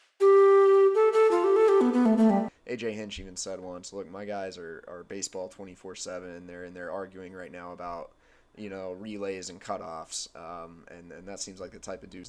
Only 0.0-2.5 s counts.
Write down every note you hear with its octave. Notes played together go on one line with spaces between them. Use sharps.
G4
A4
A4
F4
G4
A4
G4
B3
B3
A3
A3
G3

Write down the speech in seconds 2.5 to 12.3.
AJ Hinch even said once, "Look, my guys are, are baseball 24/7. They're and they're arguing right now about." You know relays and cutoffs, um, and and that seems like the type of dudes